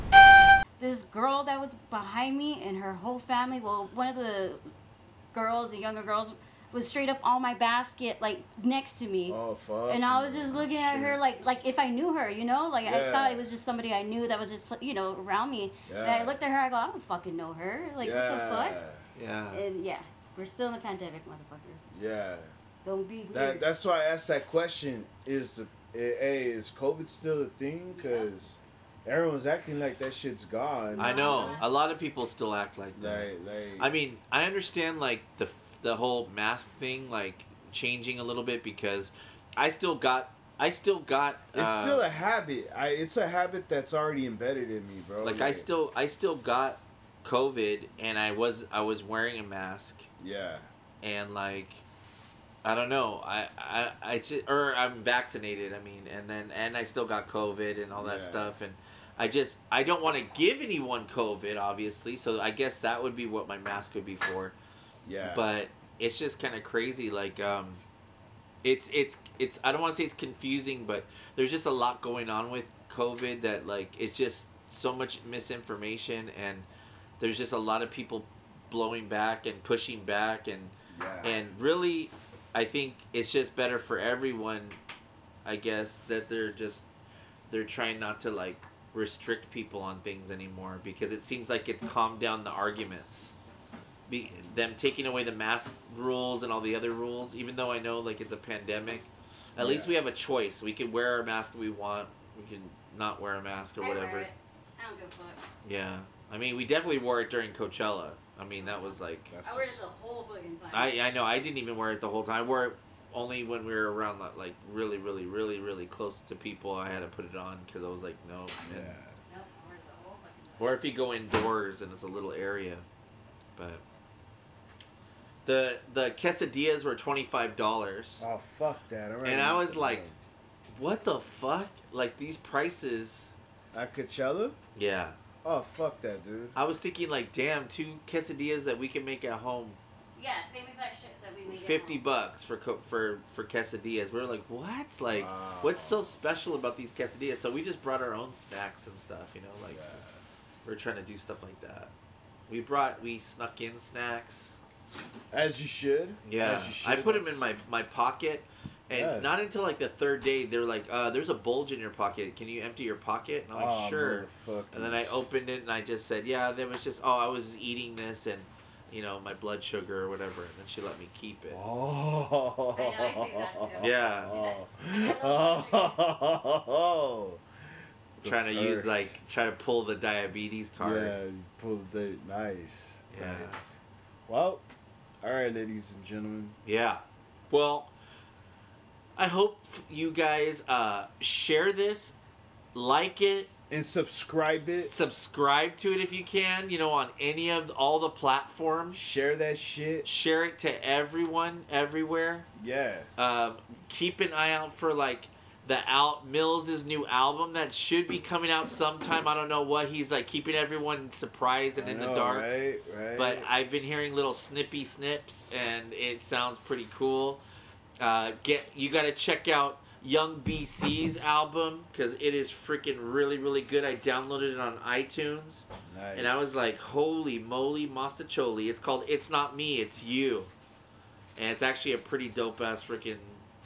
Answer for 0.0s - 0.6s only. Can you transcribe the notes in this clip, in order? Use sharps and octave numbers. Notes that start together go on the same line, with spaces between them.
G5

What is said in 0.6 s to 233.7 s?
This girl that was behind me and her whole family, well, one of the girls, and younger girls, was straight up on my basket, like next to me. oh, fuck. and I was just looking at her like like if I knew her, you know, like I thought it was just somebody I knew that was just you know around me. And I looked at her, I go, I don't fucking know her. Like what the fuck? Yeah. And yeah, we're still in a pandemic, motherfuckers. Yeah. Don't be weird. That, that's why I asked that question. Is the hey is COVID still a thing? Cause everyone's acting like that shit's gone. I know. A lot of people still act like that. Like like. I mean, I understand like the the whole mask thing like changing a little bit because I still got I still got it's uh, still a habit. I it's a habit that's already embedded in me, bro. like I still I still got COVID and I was I was wearing a mask Yeah. and like I don't know I I I just or I'm vaccinated I mean and then and I still got COVID and all that Yeah. stuff and I just I don't want to give anyone COVID obviously so I guess that would be what my mask would be for Yeah. but it's just kind of crazy like um it's it's it's i don't want to say it's confusing but there's just a lot going on with covid that like it's just so much misinformation and there's just a lot of people blowing back and pushing back and yeah. and really i think it's just better for everyone i guess that they're just they're trying not to like restrict people on things anymore because it seems like it's calmed down the arguments be them taking away the mask rules and all the other rules even though i know like it's a pandemic at least we have a choice we can wear our mask if we want we can not wear a mask or I wear whatever it. I don't give a fuck. yeah i mean we definitely wore it during coachella i mean that was like That's I wore it the whole fucking time. I I know I didn't even wear it the whole time. I wore it only when we were around like, like really really really really close to people. I had to put it on because I was like no. And- yeah. Nope, I wear it the whole fucking time. Or if you go indoors and it's a little area, but the the quesadillas were twenty five dollars. Oh fuck that! All right. And I was like, What the fuck? Like these prices? at Coachella. Yeah. Oh fuck that, dude. I was thinking like, damn, two quesadillas that we can make at home, Yeah, same exact shit that we make. at fifty home. bucks for co- for for quesadillas. We were like, what? Like, Wow. what's so special about these quesadillas? So we just brought our own snacks and stuff. You know, like Yeah. we're trying to do stuff like that. We brought we snuck in snacks. As you should. Yeah, As you should. I put them in my my pocket, and Yeah. not until like the third day they're like, uh, "There's a bulge in your pocket. Can you empty your pocket?" And I'm like, Oh, "Sure." And then I opened it and I just said, "Yeah." Then it was just, "Oh, I was eating this and." You know my blood sugar or whatever, and then she let me keep it. Oh. I know, I see that too. Yeah. Oh. trying to use like try to pull the diabetes card. Yeah, you pulled the date. Nice. Yeah. Nice. Well, all right, ladies and gentlemen. Yeah. Well, I hope you guys uh, share this, like it, And subscribe it. subscribe to it if you can. You know, on any of all the platforms. Share that shit. Share it to everyone, everywhere. Yeah. Um, keep an eye out for like the out Mills' new album that should be coming out sometime. I don't know what he's like keeping everyone surprised and I in know, the dark. Right, right. But I've been hearing little snippy snips, and it sounds pretty cool. Uh, get you got to check out Young BC's album because it is freaking really really good. I downloaded it on iTunes, nice. and I was like, "Holy moly, mastacholi!" It's called "It's Not Me, It's You," and it's actually a pretty dope ass freaking,